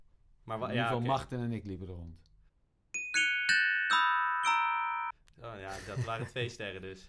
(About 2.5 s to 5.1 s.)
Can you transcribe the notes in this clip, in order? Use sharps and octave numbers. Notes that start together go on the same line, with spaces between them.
D#7
F#6 G#6 C#7 D#7 F7 G7
F#6 G6 A6 A#6 E7 F#7
B5 D#6 E6 G6
A#5 E6 D7 G7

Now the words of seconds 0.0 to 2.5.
Maar wa- in ieder geval. Martin en ik liepen er rond.